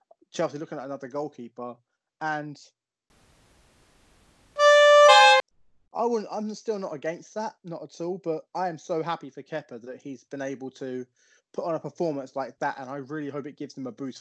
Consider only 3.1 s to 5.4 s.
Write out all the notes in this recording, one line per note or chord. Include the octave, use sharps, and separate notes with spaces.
D5
C5 G#5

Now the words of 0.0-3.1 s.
Chelsea looking at another goalkeeper. And